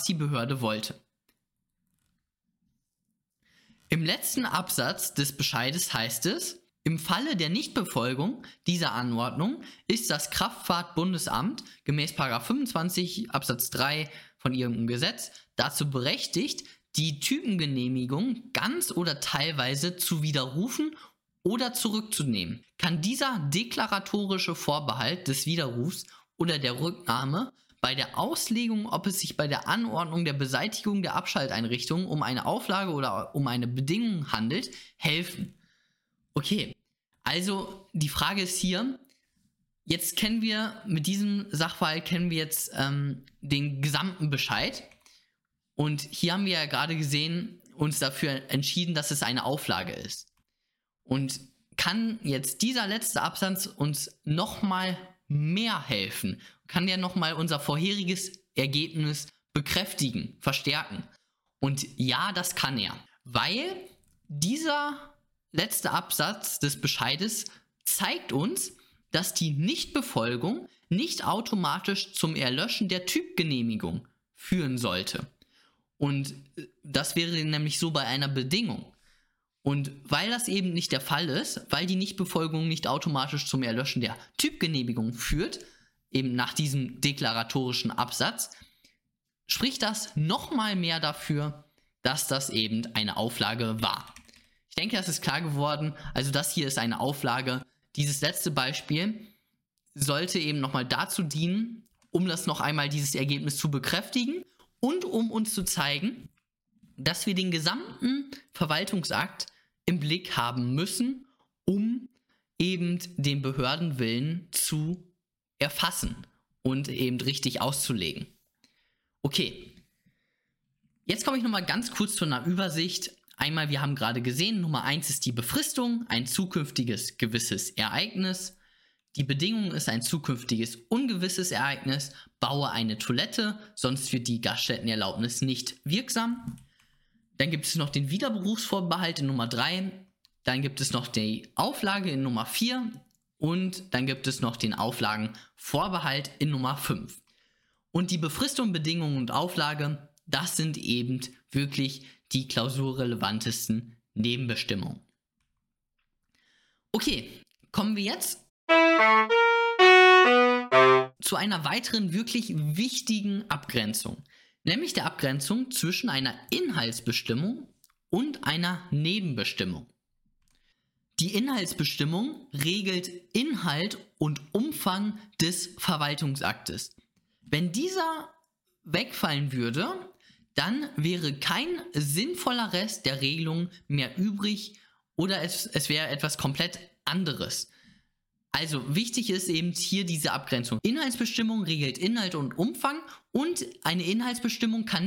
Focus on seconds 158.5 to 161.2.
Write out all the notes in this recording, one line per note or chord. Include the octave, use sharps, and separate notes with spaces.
E4
A3
A#4
F#4
B3
C3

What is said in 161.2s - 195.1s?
zu einer weiteren wirklich wichtigen Abgrenzung, nämlich der Abgrenzung zwischen einer Inhaltsbestimmung und einer Nebenbestimmung. Die Inhaltsbestimmung regelt Inhalt und Umfang des Verwaltungsaktes. Wenn dieser wegfallen würde, dann wäre kein sinnvoller Rest der Regelung mehr übrig oder es, es wäre etwas komplett anderes. Also wichtig ist eben hier diese Abgrenzung. Inhaltsbestimmung regelt Inhalt und Umfang und eine Inhaltsbestimmung kann